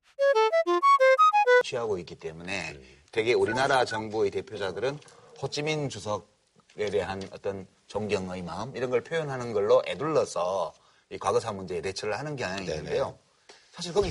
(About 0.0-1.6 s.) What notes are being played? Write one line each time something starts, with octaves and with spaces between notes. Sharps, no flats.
C#5
A4
E5
F4
C#6
C5
D#6
G#5
B4